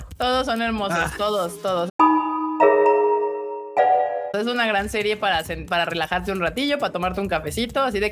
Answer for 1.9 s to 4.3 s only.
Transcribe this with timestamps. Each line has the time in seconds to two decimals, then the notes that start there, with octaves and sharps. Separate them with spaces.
1.99 D#4 G#5 B5 D#6
2.60 G#4 A#4 C#5 E5 F5 A#5
2.86 A#5
3.77 B4 D5 F5 F#5 G#5